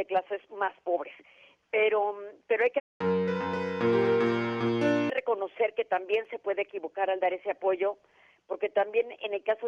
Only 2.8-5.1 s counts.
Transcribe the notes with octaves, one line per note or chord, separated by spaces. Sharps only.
F#2 A#4
B4
F#2
B4
A#2 A#4
G4
A#4
A#2
A#2
D4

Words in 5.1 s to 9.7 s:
reconocer que también se puede equivocar al dar ese apoyo, porque también en el caso